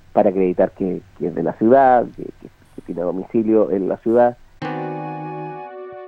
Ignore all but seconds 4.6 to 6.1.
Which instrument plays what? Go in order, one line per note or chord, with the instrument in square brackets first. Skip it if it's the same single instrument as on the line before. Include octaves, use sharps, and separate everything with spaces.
[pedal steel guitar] D#3 [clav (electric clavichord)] B3 C4 [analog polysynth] F#4 D5 [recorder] G#5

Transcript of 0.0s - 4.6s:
para acreditar que, es de la ciudad, que, tiene domicilio en la ciudad,